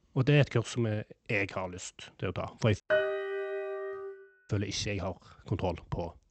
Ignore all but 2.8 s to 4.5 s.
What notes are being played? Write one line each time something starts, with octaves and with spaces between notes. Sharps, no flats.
G4 D#5 F#6